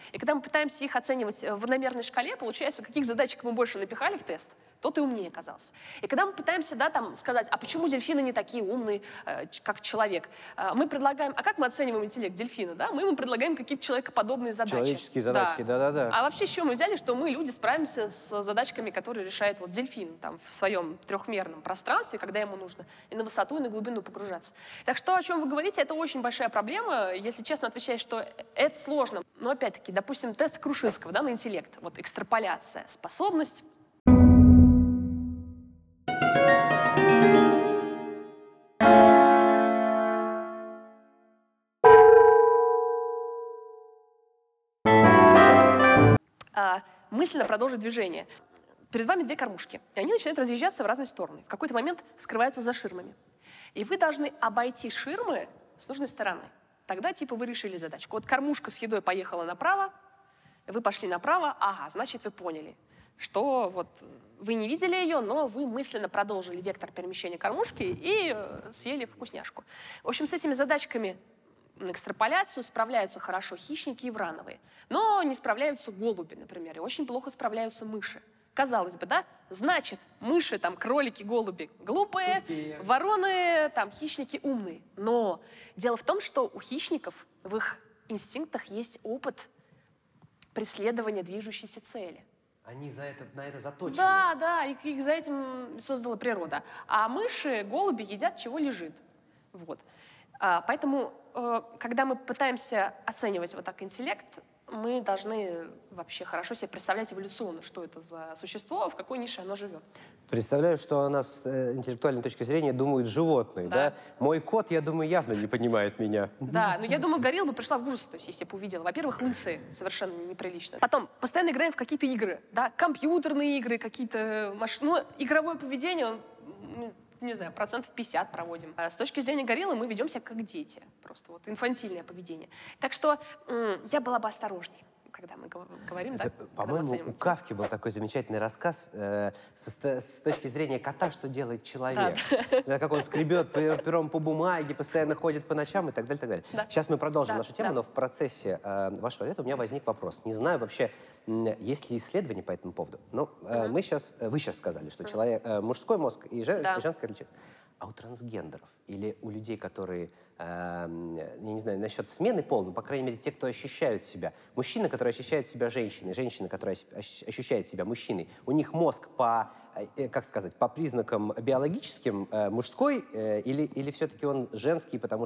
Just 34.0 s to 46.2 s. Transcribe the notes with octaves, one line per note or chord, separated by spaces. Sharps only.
F#1 E2 B3
F#5
F5
C#5
A#5
D#5
A#5
G4
A#3
G#4
D#4
A3 C#4 F4
A4 A#4 F#5 G#5 B5 G6
A2 A4 E5
G2 E4 F#4
C4 F4 G4 C5 D#5 E5
C4
D5 G5
A1 D3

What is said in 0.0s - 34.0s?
И когда мы пытаемся их оценивать в одномерной шкале, получается, каких задачек мы больше напихали в тест, тот и умнее оказался. И когда мы пытаемся да, там, сказать, а почему дельфины не такие умные, э, как человек, э, мы предлагаем, а как мы оцениваем интеллект дельфина? Да? Мы ему предлагаем какие-то человекоподобные задачи. Человеческие задачки, да-да-да. А вообще с чего мы взяли, что мы, люди, справимся с задачками, которые решает вот дельфин там, в своем трехмерном пространстве, когда ему нужно и на высоту, и на глубину погружаться. Так что, о чем вы говорите, это очень большая проблема. Если честно отвечать, что это сложно. Но опять-таки, допустим, тест Крушинского да, на интеллект, вот экстраполяция, способность